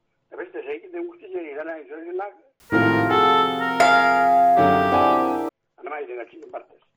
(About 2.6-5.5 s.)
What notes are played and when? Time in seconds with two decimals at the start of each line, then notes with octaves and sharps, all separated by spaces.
2.72 G#1 A2 C3 F3 A#4 F5
3.10 F#4 G#4 A4
3.60 A#4
3.80 G#4 F5 B6
4.57 F#2 D3 F#3 G4
4.91 C4 D4 E4 A#4 F#5 G#5